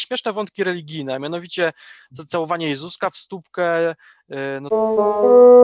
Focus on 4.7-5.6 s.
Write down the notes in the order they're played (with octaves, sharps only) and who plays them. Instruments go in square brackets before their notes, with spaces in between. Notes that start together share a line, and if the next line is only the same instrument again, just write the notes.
[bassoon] A3
G#3
B3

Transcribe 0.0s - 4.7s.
śmieszne wątki religijne, mianowicie to całowanie Jezuska w stópkę, e, no